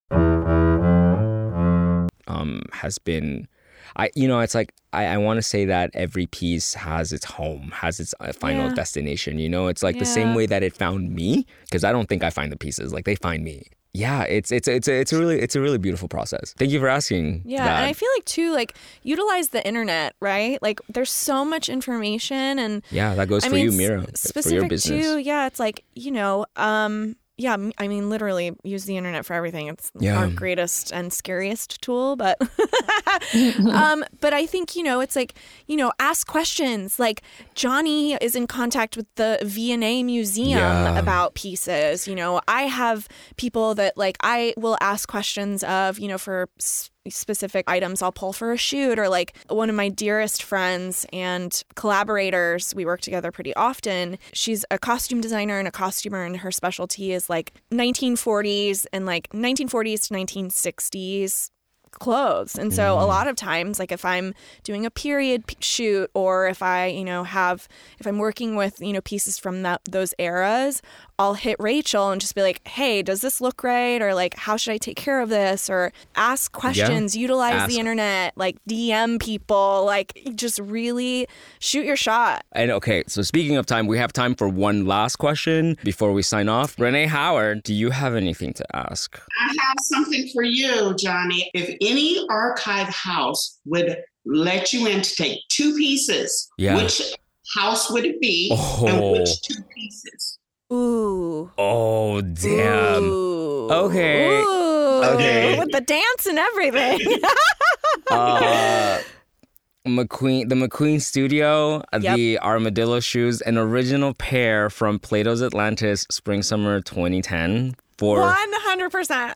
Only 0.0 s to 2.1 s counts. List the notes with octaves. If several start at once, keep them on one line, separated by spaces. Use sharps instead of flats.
E2
E2
F2
A2
F2